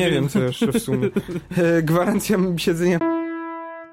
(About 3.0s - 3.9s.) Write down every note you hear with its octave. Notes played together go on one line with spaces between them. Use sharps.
E4